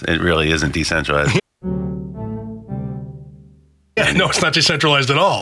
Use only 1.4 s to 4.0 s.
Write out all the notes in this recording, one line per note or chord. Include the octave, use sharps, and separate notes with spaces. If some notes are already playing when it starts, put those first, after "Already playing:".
D2 C3 F#3
A1 A2 A3
D2 C3 G3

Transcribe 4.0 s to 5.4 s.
Yeah, no, it's not decentralized at all.